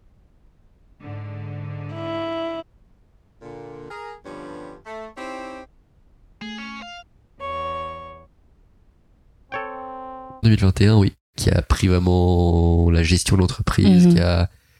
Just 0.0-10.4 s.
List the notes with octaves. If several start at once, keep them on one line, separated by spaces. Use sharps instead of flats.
G#2 D3
E4
A#2 D3
G#4 A#4
G2 D3 F3 G3 B3 C#4
A3
C4 D#4 E4 G4 C5 C#5
A3 G#4
C#4 C#5
F5
E2 C#5 C#6
C4 A4 C#5 G5